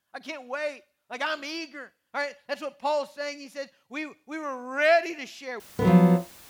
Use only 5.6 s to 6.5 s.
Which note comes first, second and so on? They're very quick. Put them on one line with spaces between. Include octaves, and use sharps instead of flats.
B3 D3 F#3 F3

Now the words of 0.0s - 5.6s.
I can't wait. Like, I'm eager. All right, that's what Paul's saying. He says, we, we were ready to share.